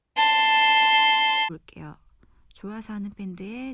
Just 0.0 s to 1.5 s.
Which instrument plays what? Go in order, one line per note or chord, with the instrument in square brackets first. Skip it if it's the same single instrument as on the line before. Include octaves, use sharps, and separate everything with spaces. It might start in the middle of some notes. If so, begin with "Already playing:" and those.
[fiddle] A5 C6